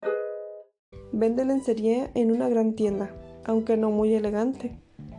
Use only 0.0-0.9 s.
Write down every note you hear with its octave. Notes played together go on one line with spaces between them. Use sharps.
G#4 B4 C5 D#5